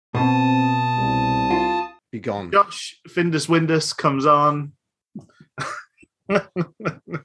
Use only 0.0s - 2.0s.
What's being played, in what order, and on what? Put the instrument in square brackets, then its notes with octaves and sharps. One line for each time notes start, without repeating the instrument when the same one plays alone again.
[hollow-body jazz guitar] B2 [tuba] C4 [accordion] A5 D#6
[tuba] C2
[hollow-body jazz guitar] F4